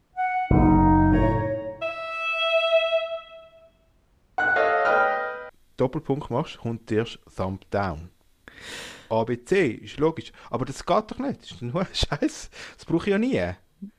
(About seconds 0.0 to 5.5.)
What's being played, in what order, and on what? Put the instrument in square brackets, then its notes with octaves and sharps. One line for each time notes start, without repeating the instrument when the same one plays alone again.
[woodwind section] F#5
[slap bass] F#1 [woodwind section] D#4
[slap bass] A2 [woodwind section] C#5 A#5
[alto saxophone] E5
[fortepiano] F#5 F#6
A4 C#5 D#5 F5
B4 D#5 G5 F6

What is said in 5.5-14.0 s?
Doppelpunkt machst, kommt erst Thumb down. ABC ist logisch. Aber das geht doch nicht. Das ist nur Scheiß. Das brauche ich ja nie.